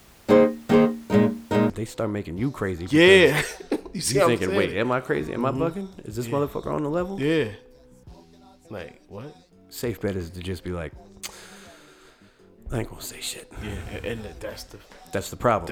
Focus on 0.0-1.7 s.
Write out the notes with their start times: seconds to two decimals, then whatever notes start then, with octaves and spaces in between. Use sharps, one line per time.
0.28 D#3 A#3 D#4 G#4 C5
0.69 D#3 A#3 D#4 G#4 C5
1.10 A#2 G#3 D#4 A#4
1.51 A#2 G#3 D#4 A#4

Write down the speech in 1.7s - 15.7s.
They start making you crazy. Yeah, you see You I'm thinking, wait, am I crazy? Am I mm-hmm. bugging? Is this motherfucker on the level? Yeah, like what? Safe bet is to just be like, I ain't gonna say shit. Yeah, and that's the That's the problem.